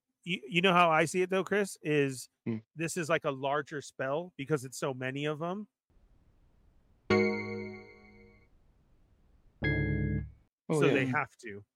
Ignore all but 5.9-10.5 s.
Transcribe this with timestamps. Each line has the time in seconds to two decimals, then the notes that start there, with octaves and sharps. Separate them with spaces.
7.10 G#2 G#3 F#4 A#4 C7 C#7
9.62 C#2 G#2 D3 G#6 C7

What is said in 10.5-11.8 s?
Oh, so yeah. they have to.